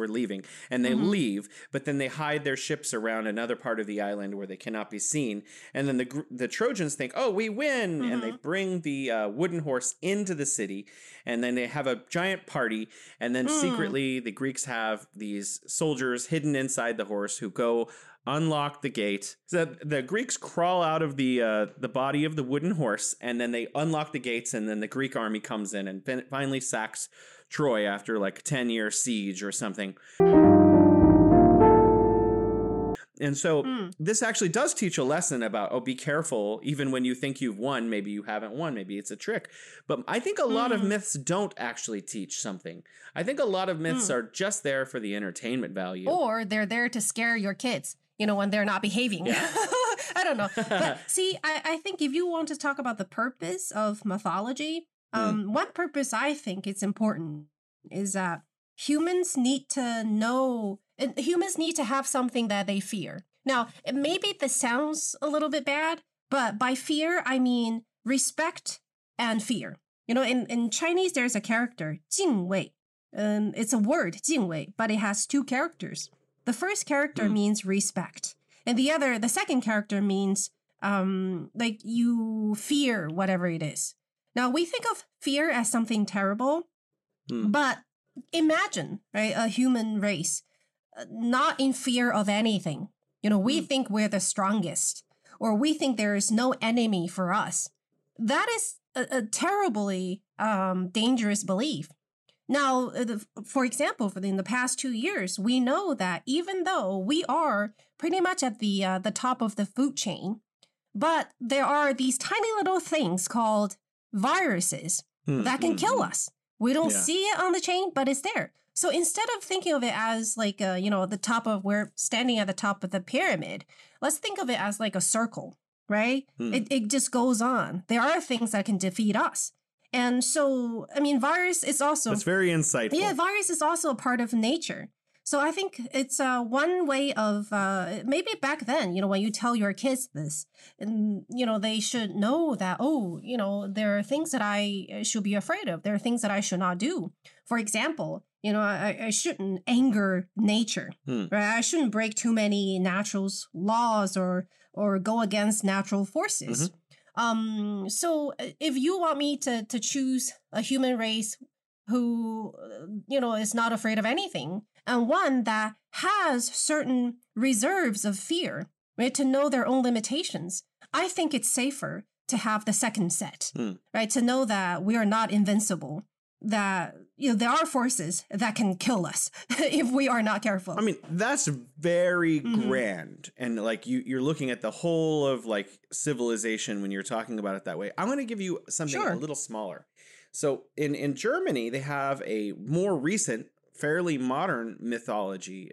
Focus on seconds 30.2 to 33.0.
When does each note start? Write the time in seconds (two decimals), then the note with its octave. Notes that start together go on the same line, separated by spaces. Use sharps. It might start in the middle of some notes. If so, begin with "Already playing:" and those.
Already playing: F3 G4
30.33 D#4
30.43 G2 F4
30.72 F3 D4
31.01 A1 D#4
31.30 A#3 F4
31.60 A4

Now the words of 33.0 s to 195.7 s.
And so Hmm. this actually does teach a lesson about oh, be careful. Even when you think you've won, maybe you haven't won. Maybe it's a trick. But I think a lot of Hmm. myths don't actually teach something. I think a lot of myths Hmm. are just there for the entertainment value. or they're there to scare your kids, you know, when they're not behaving. Yeah. I don't know. But see, I, I think if you want to talk about the purpose of mythology, Hmm. um, one purpose I think it's important is that humans need to know, humans need to have something that they fear. Now, maybe this sounds a little bit bad, but by fear, I mean respect and fear. You know, in, in Chinese, there's a character, 敬畏. Um, it's a word, 敬畏, but it has two characters. The first character Hmm. means respect, and the other, the second character means um, like you fear whatever it is. Now we think of fear as something terrible, Hmm. but imagine, right, a human race uh, not in fear of anything. You know, we think we're the strongest, or we think there is no enemy for us. That is a, a terribly um, dangerous belief. Now, uh, the, for example, for the, in the past two years, we know that even though we are pretty much at the uh, the top of the food chain, but there are these tiny little things called viruses Hmm, that can kill hmm. us. We don't Yeah. see it on the chain, but it's there. So instead of thinking of it as like uh, you know the top of we're standing at the top of the pyramid, let's think of it as like a circle, right? Hmm. It it just goes on. There are things that can defeat us, and so I mean, virus is also That's very insightful. yeah, virus is also a part of nature. So I think it's uh, one way of uh, maybe back then, you know, when you tell your kids this, and you know, they should know that oh, you know, there are things that I uh, should be afraid of. There are things that I should not do. For example, you know, I, I shouldn't anger nature, Hmm. right? I shouldn't break too many natural laws or or go against natural forces. Um, so uh, if you want me to to choose a human race who uh, you know is not afraid of anything and one that has certain reserves of fear right to know their own limitations i think it's safer to have the second set Hmm. right to know that we are not invincible that you know there are forces that can kill us if we are not careful I mean, that's very Mhm. grand. And like you you're looking at the whole of like civilization when you're talking about it that way. I'm going to give you something Sure. a little smaller. So in in Germany, they have a more recent fairly modern mythology.